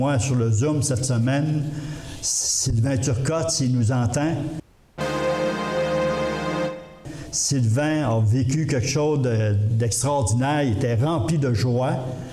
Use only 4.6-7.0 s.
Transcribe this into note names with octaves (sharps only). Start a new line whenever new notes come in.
D2 D#3 F3 G#3 C5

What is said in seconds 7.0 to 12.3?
Sylvain a vécu quelque chose d'extraordinaire, il était rempli de joie